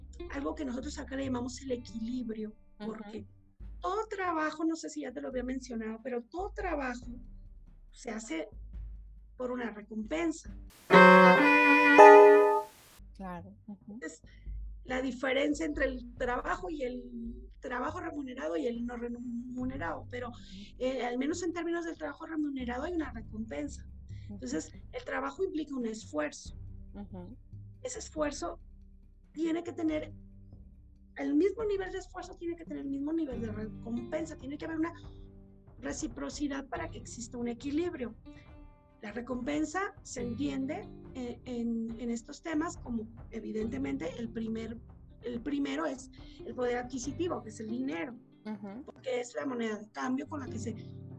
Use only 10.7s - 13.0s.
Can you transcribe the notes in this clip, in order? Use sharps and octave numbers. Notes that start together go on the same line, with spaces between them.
F#3 C5
D4 B4
G#4 D#5 A5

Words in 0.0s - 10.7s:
algo que nosotros acá le llamamos el equilibrio, porque todo trabajo, no sé si ya te lo había mencionado, pero todo trabajo se hace por una recompensa.